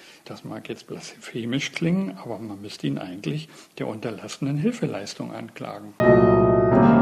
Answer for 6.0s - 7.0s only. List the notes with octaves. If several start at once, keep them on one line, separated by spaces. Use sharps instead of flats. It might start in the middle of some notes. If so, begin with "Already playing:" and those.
Already playing: C2 A#2 F#3 A3 D#5
C3 D#3 G3 A#3 C#4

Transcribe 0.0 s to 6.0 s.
das mag jetzt blasphemisch klingen, aber man müsste ihn eigentlich der unterlassenen Hilfeleistung anklagen.